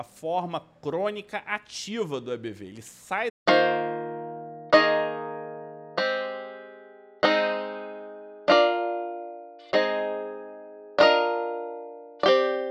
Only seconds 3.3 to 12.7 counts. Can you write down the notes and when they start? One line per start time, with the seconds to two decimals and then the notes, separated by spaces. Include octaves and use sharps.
3.47 D#3 A#3 F4 C5
4.73 D#3 A#3 D#4 G#4 D#5
5.98 G#3 C4 G4
7.23 G#3 C4 D#4
8.48 D4 F4 A#4 D5
9.73 G#3 C4 D#4 G#4 D#5
10.99 D4 F4 A#4 D#5
12.23 C4 G4 D5